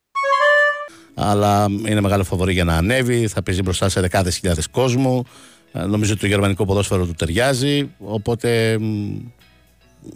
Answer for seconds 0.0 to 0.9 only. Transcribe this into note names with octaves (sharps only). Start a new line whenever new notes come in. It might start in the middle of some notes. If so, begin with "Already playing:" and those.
C#6
C#5
C6
D5